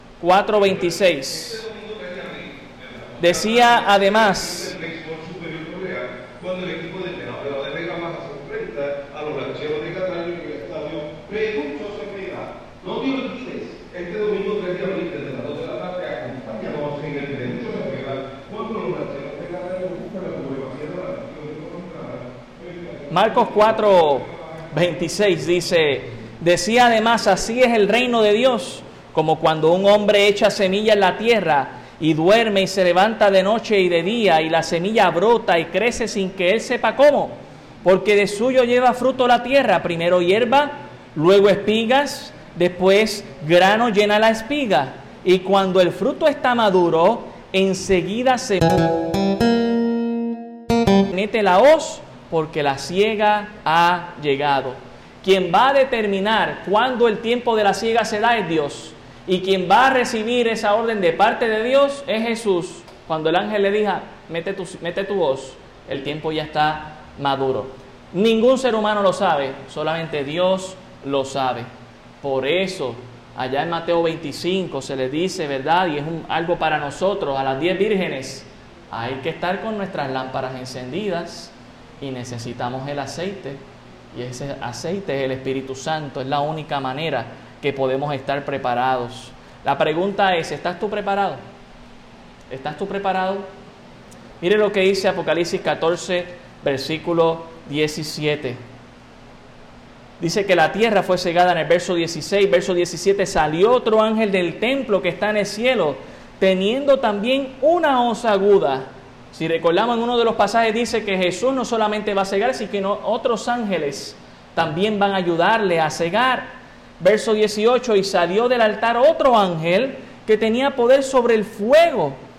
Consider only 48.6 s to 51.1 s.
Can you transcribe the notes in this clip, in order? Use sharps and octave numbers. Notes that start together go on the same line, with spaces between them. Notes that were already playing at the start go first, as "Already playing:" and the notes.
E3
F#3
E3
G3
A#3
A#3
G3